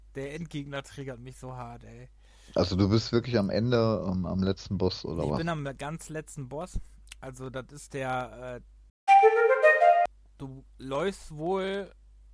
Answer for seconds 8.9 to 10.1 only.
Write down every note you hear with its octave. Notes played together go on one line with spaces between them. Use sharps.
G5
A4
A#4
C5
D#5
F5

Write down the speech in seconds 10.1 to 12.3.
du läufst wohl,